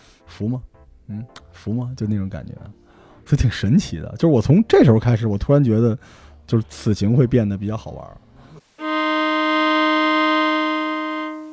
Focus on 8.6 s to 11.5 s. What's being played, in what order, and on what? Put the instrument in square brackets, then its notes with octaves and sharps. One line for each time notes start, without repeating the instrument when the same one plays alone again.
[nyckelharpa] D#4 C6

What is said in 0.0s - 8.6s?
服吗？嗯，服吗？就那种感觉，就挺神奇的。就是我从这时候开始，我突然觉得，就是此行会变得比较好玩儿。